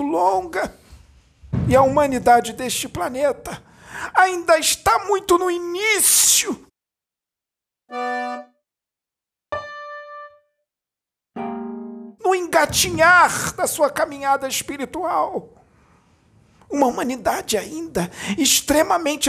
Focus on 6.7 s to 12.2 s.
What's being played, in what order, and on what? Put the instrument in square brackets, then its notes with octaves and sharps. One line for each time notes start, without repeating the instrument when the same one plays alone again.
[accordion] B3 D5
[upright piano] D5
[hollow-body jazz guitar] G#3 A#3 G4 G#4 F5 G5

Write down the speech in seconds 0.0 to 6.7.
longa. E a humanidade deste planeta ainda está muito no início,